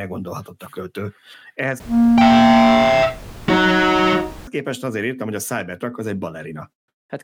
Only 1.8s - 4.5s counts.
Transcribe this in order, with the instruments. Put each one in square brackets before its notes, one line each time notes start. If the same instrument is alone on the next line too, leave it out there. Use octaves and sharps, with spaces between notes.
[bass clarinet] A#3
[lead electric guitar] E5 G5
[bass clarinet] D#4 [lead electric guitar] F#4 C#5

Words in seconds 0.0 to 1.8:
gondolhatott a költő. Ehhez